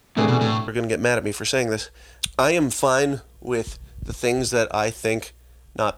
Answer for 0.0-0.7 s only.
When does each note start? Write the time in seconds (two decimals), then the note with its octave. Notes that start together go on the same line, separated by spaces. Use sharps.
0.16 A2 C3 E3 A3 D4 G#4
0.28 B2
0.41 A2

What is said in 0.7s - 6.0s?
are going to get mad at me for saying this. I am fine with the things that I think not